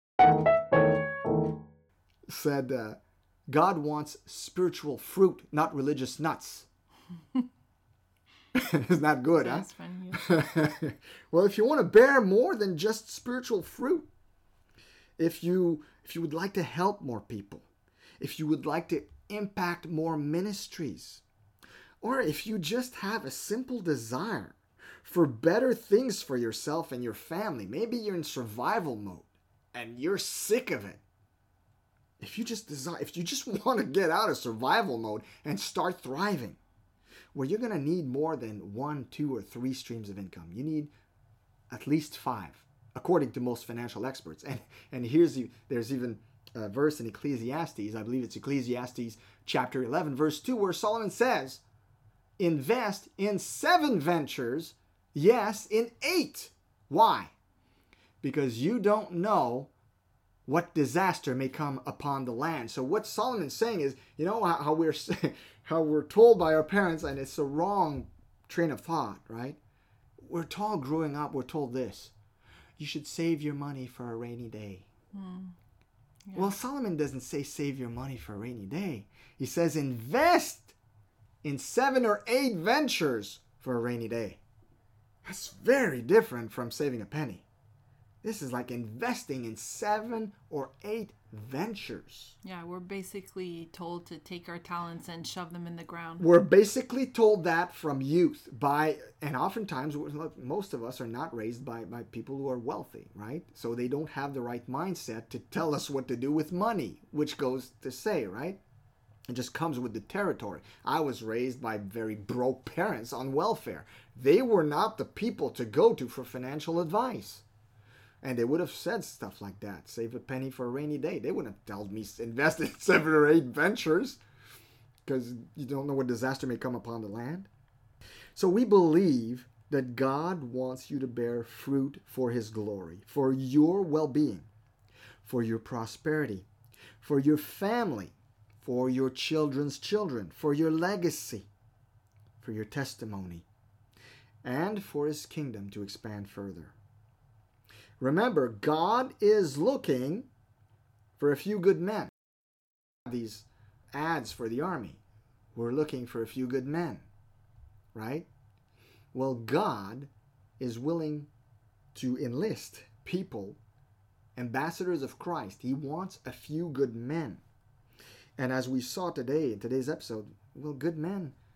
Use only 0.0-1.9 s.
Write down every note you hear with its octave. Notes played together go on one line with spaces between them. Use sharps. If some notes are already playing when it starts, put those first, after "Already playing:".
E2 D#3 A3 F#5
E5
E2 D#3 A3 C#5
E2 D#3 A3